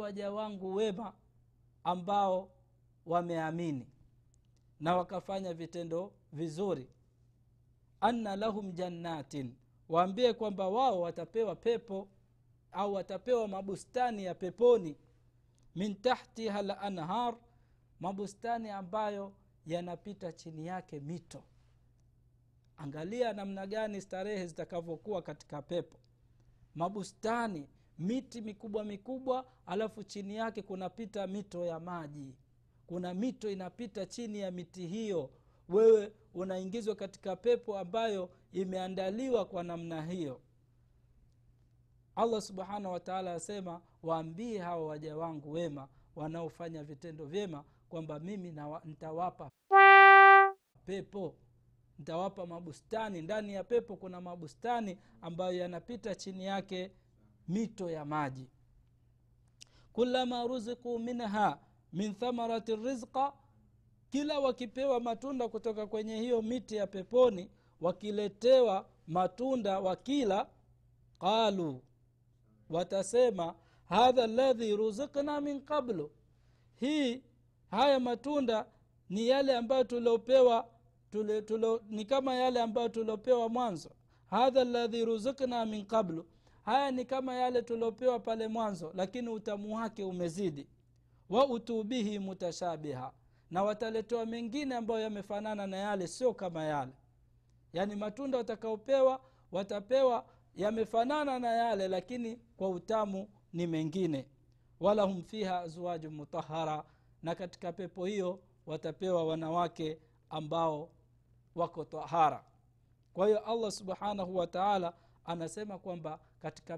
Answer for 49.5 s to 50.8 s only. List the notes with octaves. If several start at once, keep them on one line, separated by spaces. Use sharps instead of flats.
G4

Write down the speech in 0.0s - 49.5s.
waja wangu wema ambao wameamini na wakafanya vitendo vizuri anna lahum jannatin waambie kwamba wao watapewa pepo au watapewa mabustani ya peponi. Min tahtiha lanhar mabustani ambayo yanapita chini yake mito. Angalia namna gani starehe zitakavyokuwa katika pepo. Mabustani miti mikubwa mikubwa alafu chini yake kunapita mito ya maji. Kuna mito inapita chini ya miti hiyo wewe unaingizwa katika pepo ambayo imeandaliwa kwa namna hiyo. Allah subhanahu wataala asema waambie hawa waja wangu wema wanaofanya vitendo vyema kwamba mimi ntawapa